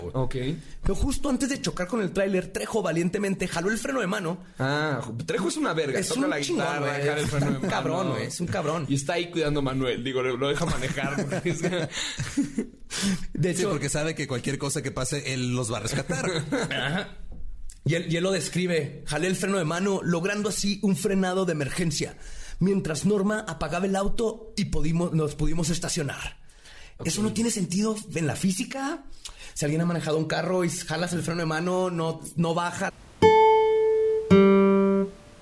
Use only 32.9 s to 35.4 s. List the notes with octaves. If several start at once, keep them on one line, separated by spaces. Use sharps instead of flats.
A4
G3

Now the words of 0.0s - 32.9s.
güey. Ok. Pero justo antes de chocar con el tráiler, Trejo valientemente jaló el freno de mano Ah, Trejo es una verga. Es Toca un la chingón, guitarra, güey. dejar el freno de Un cabrón, güey, es un cabrón. Y está ahí cuidando a Manuel. Digo, lo, lo deja manejar. De Sí, hecho, porque sabe que cualquier cosa que pase, él los va a rescatar. Y él, y él lo describe. Jalé el freno de mano, logrando así un frenado de emergencia. Mientras Norma apagaba el auto y pudimos, nos pudimos estacionar. Eso no tiene sentido en la física. Si alguien ha manejado un carro y jalas el freno de mano, no, no baja